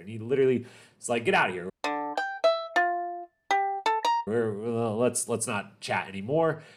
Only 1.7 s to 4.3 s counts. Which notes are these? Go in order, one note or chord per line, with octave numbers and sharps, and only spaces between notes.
D3
G5
E5
F4
G4
A4
A#5